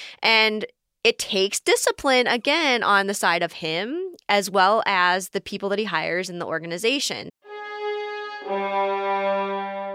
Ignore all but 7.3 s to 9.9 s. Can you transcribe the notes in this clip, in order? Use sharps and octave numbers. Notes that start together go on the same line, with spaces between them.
G#4
G3